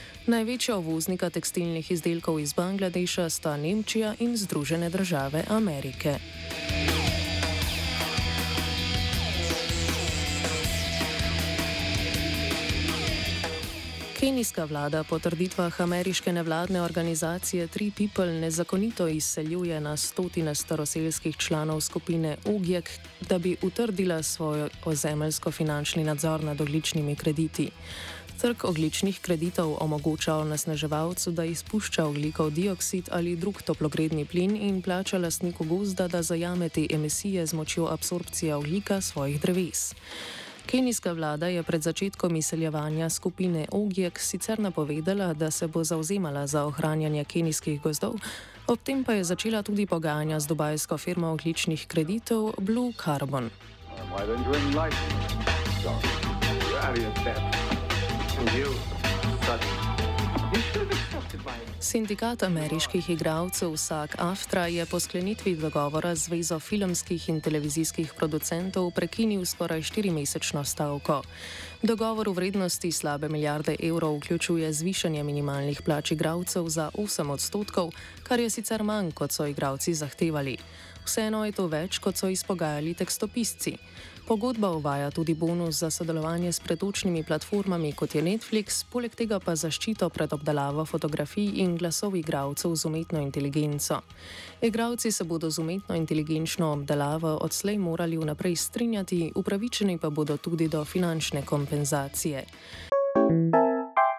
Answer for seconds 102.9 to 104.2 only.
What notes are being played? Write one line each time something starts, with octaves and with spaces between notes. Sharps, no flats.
C#5
A3 C#4 E4 G4 C#5 G5
E3
C4 A#4 E5 G#5 A5
E5 G5 G#5 C6 D6